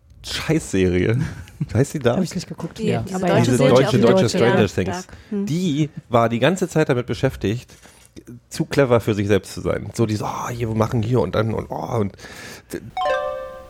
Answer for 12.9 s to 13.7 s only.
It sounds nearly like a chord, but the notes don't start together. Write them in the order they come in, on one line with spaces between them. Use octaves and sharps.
F#5 C6 D5 C5 D6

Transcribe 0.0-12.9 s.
Scheißserie, heißt die Dark? Habe ich nicht geguckt. Die, Ja. diese Aber deutsche Diese deutsche, deutsche Deutsche, Stranger ja, Things. Hm. Die war die ganze Zeit damit beschäftigt, zu clever für sich selbst zu sein. So diese, oh, hier, wir machen hier und dann und oh, und